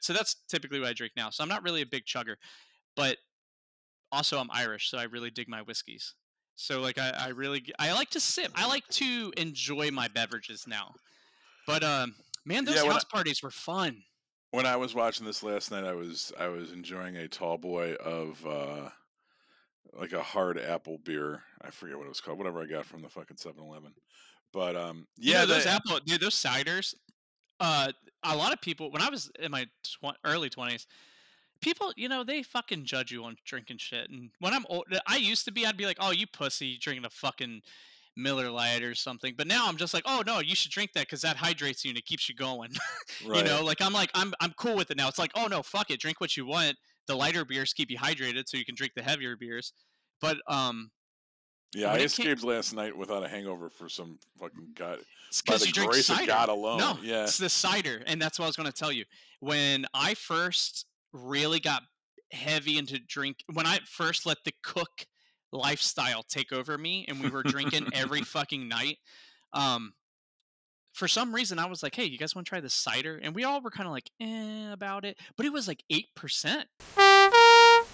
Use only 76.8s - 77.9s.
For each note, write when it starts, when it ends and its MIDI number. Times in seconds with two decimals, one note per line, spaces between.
76.98 77.25 67
77.32 77.77 70